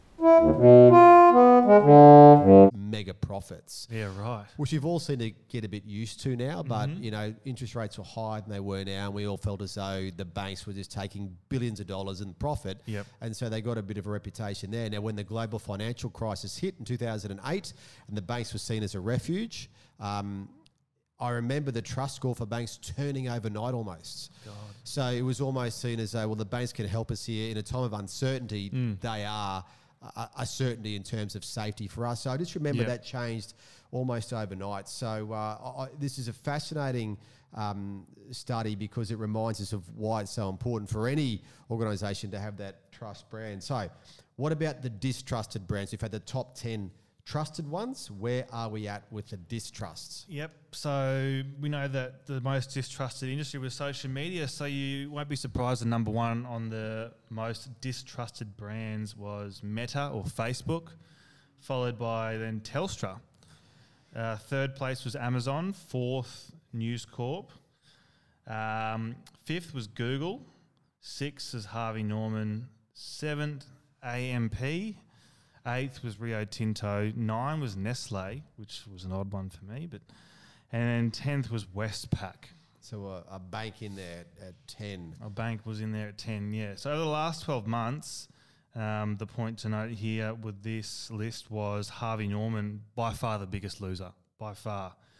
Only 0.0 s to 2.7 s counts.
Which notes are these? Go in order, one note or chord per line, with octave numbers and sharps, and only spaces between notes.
E4
D#2
B2
F4
B3
G#3
D3
G2